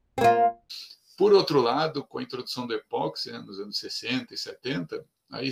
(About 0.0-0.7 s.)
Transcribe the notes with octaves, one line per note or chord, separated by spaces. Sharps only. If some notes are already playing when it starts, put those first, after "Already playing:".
A#3 C4 F4